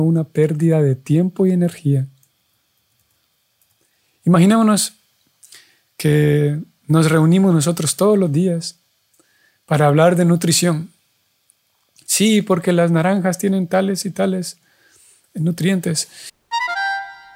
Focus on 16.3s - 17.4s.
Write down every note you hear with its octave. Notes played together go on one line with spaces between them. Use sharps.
A#5
B5
F5
G5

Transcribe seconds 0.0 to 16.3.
una pérdida de tiempo y energía. Imaginémonos que nos reunimos nosotros todos los días para hablar de nutrición. Sí, porque las naranjas tienen tales y tales nutrientes.